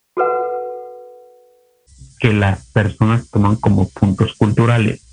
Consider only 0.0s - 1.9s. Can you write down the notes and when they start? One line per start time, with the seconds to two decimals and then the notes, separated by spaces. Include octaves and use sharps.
0.17 F#4 A4 B4 F#5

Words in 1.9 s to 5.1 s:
que las personas toman como puntos culturales.